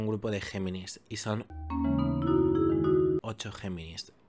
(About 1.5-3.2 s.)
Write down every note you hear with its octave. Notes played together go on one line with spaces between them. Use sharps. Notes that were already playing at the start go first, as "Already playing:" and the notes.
Already playing: D#2
A#3 C#4
C#3 E3 G#3
B3 D#4
E4
F#2 D#4 F#4
E4 G#4
D#3 G#3
D#4 F#4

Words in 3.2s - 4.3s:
ocho Géminis.